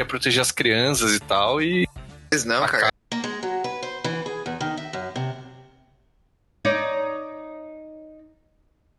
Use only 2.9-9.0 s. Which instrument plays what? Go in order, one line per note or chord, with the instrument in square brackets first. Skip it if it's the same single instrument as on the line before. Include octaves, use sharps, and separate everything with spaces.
[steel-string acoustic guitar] A#3
G#3
F#3
B4
C5
E3
G#4
E2
D#3
E5
F#2
C3
[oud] D#4 C#5 D5